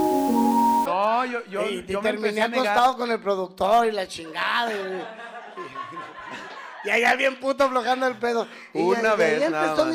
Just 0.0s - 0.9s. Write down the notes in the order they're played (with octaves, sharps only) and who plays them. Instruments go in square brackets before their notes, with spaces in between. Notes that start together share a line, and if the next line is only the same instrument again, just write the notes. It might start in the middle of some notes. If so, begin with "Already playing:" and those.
Already playing: [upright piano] D#4 F#4 [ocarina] G#5
[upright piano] C#4
A#3
[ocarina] A#5
G#5
A#5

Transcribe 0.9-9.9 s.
No, yo, yo, y, yo me terminé acostado con el productor y la chingada. y- Y allá bien puto aflojando el pedo. Y Una vez ahí nada empezó más.